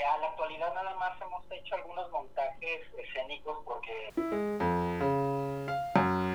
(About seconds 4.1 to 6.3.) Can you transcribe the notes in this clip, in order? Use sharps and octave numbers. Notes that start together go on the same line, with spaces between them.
E4
G#3
F2
C#3
F5
F#2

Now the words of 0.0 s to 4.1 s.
a la actualidad nada más hemos hecho algunos montajes escénicos porque